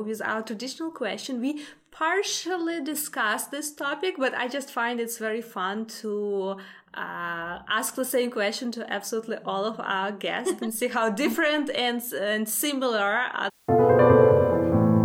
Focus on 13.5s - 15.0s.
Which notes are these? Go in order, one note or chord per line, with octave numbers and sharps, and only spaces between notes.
B2 F4 A4
G#4 B4
B2 A4 C5
B4 D5
B2 A4 C5
B2
E3
A2